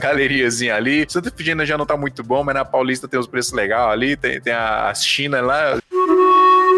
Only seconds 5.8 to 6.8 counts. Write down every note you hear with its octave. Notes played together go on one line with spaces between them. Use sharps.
F#4
E4
F#4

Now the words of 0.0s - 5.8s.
galeriazinha ali. Santa Efigênia já não tá muito bom, mas na Paulista tem os preços legais ali, tem, tem a, China lá.